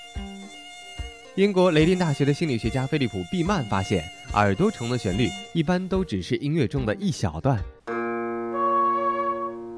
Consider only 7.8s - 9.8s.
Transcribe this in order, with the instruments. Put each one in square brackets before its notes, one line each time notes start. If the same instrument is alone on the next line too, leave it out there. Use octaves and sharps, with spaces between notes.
[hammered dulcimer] A#2
[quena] C#5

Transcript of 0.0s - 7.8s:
英国雷丁大学的心理学家菲利普·毕曼发现，耳朵虫的旋律一般都只是音乐中的一小段，